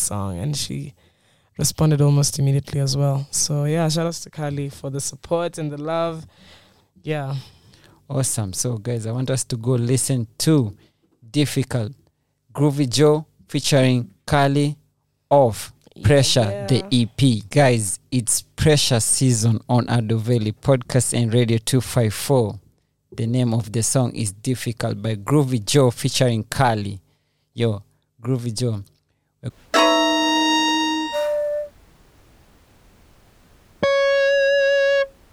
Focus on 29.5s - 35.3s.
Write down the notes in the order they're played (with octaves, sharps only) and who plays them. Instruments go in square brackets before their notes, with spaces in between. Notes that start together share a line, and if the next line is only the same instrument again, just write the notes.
[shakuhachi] D#4 [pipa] B4 C#5 E5 [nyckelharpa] A#5
[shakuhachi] D5
[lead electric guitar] C#5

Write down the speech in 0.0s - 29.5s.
song and she responded almost immediately as well. So yeah, shout outs to Kali for the support and the love. Yeah. Awesome. So, guys, I want us to go listen to Difficult Groovy Jo featuring Kali off Pressure, the EP. Guys, it's Pressure season on Ado Veli Podcast and Radio 254. The name of the song is Difficult by Groovy Jo featuring Kali. Yo, Groovy Jo, we're